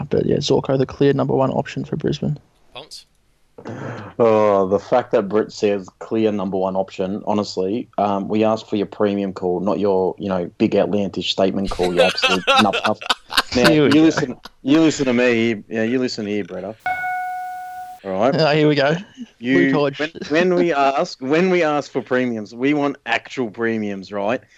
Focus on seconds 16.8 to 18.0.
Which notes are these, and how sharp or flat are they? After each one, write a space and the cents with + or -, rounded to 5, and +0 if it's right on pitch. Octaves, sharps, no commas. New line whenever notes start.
F#5 -15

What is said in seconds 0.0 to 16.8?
But yeah, Zorko, the clear number one option for Brisbane. Ponce? Oh, the fact that Britt says clear number one option. Honestly, um, we asked for your premium call, not your you know big outlandish statement call. You absolute nuff nuff. Now you go. listen. You listen to me. Yeah, you listen here, Bretta.